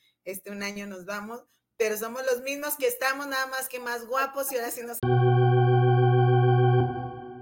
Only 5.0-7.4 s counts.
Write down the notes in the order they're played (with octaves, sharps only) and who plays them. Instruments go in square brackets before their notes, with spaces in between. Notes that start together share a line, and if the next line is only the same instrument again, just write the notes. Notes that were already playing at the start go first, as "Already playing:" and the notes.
[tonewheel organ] B2 F#4 G5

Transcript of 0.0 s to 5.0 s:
este, un año nos vamos, pero somos los mismos que estamos, nada más que más guapos y ahora sí nos